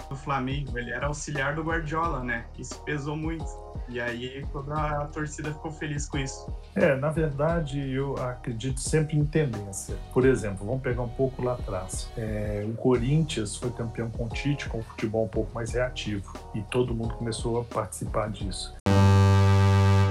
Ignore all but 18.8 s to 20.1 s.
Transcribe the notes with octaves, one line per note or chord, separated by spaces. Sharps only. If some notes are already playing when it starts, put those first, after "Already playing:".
G2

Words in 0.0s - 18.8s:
do Flamengo, ele era auxiliar do Guardiola, né? Isso pesou muito. E aí toda a torcida ficou feliz com isso. É, na verdade, eu acredito sempre em tendência. Por exemplo, vamos pegar um pouco lá atrás. É, o Corinthians foi campeão com o Tite, com o futebol um pouco mais reativo. E todo mundo começou a participar disso.